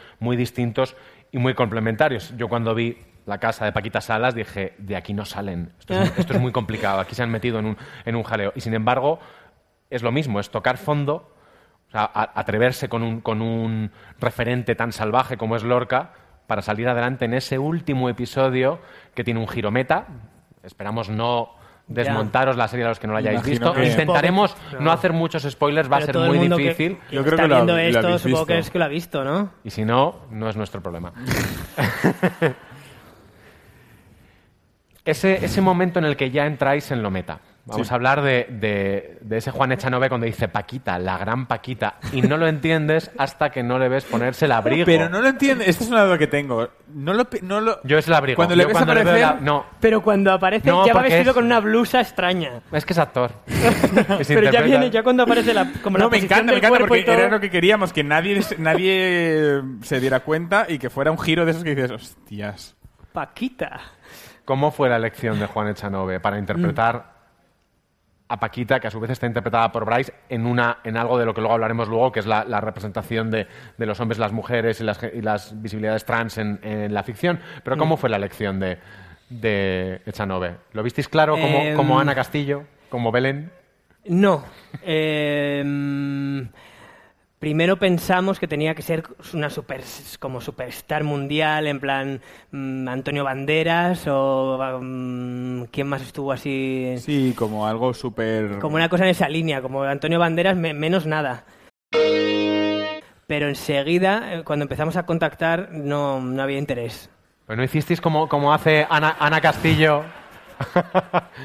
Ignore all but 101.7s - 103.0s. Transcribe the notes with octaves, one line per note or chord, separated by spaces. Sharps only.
G#2 D#4 A#4